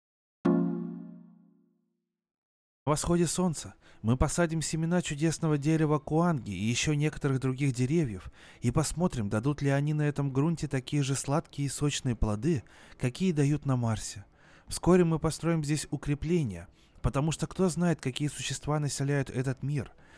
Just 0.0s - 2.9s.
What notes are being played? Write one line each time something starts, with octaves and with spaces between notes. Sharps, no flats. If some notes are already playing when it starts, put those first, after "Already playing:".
F3 G#3 A#3 C#4 F4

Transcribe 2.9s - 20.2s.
восходе солнца мы посадим семена чудесного дерева куанги и еще некоторых других деревьев и посмотрим, дадут ли они на этом грунте такие же сладкие и сочные плоды, какие дают на Марсе. Вскоре мы построим здесь укрепления, потому что кто знает, какие существа населяют этот мир.